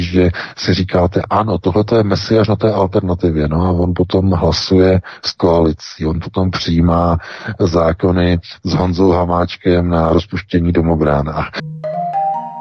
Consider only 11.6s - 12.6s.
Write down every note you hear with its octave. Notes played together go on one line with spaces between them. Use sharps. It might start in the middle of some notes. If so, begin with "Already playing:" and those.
Already playing: D#3
D#5
F3 F5
G5
A#3 A#5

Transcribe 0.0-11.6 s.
že si říkáte, ano, tohle je mesiáš na té alternativě, no a on potom hlasuje s koalicí, on potom přijímá zákony s Honzou Hamáčkem na rozpuštění domobrán a,